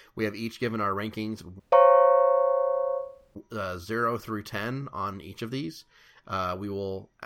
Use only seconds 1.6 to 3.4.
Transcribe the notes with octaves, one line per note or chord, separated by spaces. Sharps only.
C5 C#5 F5 A#5 C#6